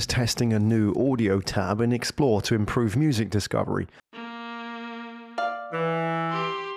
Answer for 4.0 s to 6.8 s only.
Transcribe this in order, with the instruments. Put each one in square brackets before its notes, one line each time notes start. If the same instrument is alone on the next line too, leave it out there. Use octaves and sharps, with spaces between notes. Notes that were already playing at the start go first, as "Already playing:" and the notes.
[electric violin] A#3
[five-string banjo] D5 F5
[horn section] E3
[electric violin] G4 C6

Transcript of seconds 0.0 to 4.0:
testing a new audio tab in Explore to improve music discovery.